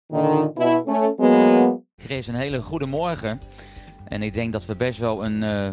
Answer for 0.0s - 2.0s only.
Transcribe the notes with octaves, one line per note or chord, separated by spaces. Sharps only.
A#2 D3 D#3
B2 E4
A3 C#4
F#3 G#3 A#3 B3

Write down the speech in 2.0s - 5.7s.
Chris. Een hele goede morgen. En ik denk dat we best wel een eh,